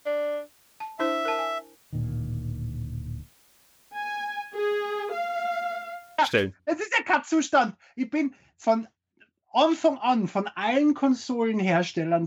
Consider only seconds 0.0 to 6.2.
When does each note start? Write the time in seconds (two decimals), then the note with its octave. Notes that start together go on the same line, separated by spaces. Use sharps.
0.06 D4
0.80 A5
0.99 D4 E4 C5 E5
1.25 A#4 A5
1.39 G#5
1.93 D1 A#2 D#3
3.96 G#5
4.55 G#4
5.13 F5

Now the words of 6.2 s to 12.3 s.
ja- stellen. Es ist ja kein Zustand. Ich bin von Anfang an von allen Konsolenherstellern